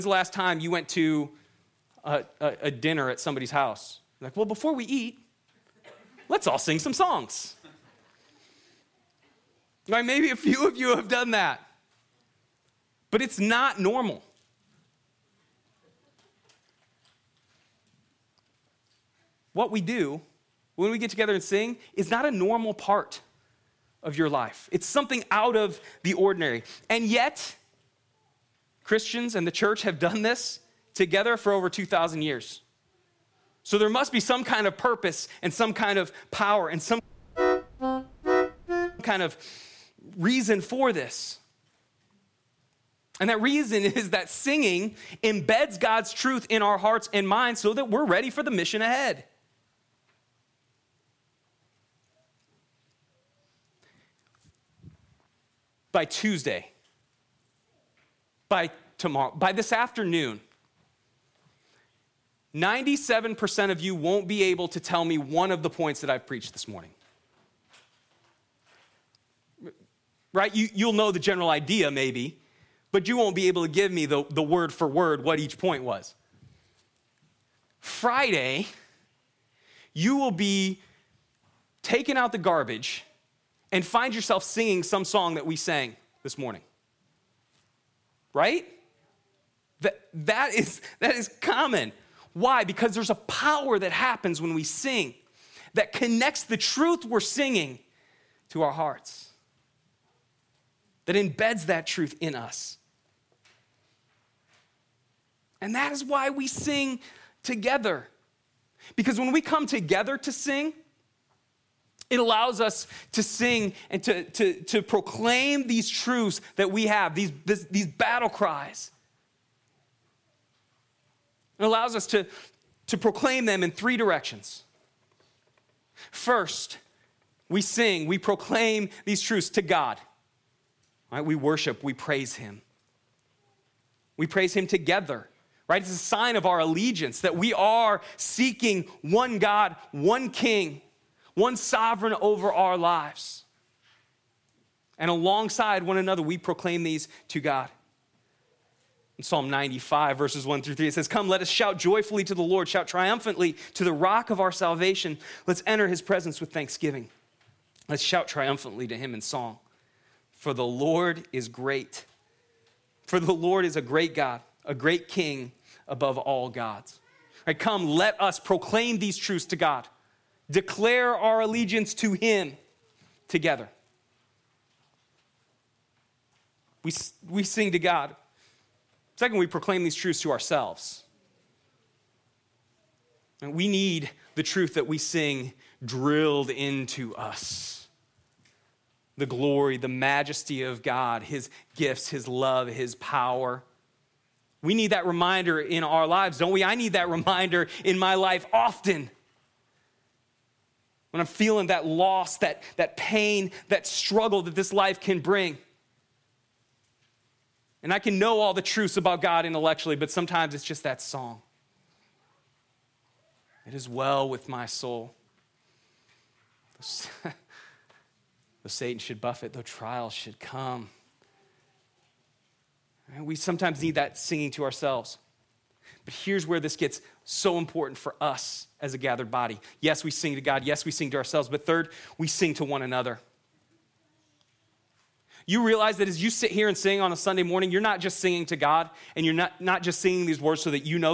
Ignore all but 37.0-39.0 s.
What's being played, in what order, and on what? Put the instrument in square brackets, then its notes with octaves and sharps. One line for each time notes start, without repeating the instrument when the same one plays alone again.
[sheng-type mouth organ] D#4 F#4 B4 E5
C4
D#4 F#4 B4 E5
F4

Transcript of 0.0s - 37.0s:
the last time you went to a, a, a dinner at somebody's house? Like, well, before we eat, let's all sing some songs. Right? Maybe a few of you have done that. But it's not normal. What we do when we get together and sing is not a normal part of your life. It's something out of the ordinary. And yet, Christians and the church have done this together for over 2,000 years. So there must be some kind of purpose and some kind of power and some